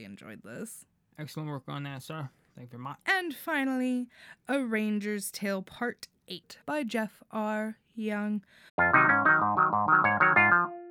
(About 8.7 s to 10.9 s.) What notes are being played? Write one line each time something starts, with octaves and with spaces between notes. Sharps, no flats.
F2 F4
C3 D#3 F#3 D#4
G#2 C#4
D#3 F#3 D#4
G#2
D#3 F#3
G#2
D#3 F#3
G#2 C#5
D#3 F#3 C#5
G#2 F4
F3